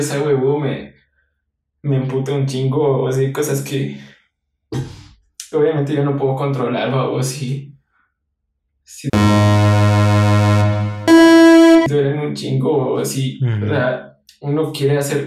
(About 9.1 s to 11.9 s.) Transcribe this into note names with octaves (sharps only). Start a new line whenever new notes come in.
G#2
E4